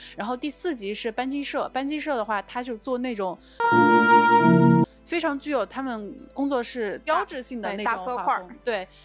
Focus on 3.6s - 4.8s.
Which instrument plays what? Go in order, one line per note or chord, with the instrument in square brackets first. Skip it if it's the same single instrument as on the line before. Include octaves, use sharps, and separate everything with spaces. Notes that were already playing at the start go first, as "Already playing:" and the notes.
Already playing: [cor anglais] A#4
[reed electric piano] A#2 A3 D4 F4
C#3 F3 A#3 E4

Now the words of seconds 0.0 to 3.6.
然后第四集是班级社，班级社的话，它就做那种。